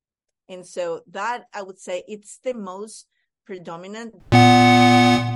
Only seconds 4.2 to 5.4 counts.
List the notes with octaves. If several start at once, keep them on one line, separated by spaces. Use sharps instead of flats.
A#2 B3 F#5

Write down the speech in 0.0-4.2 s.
And so that I would say it's the most predominant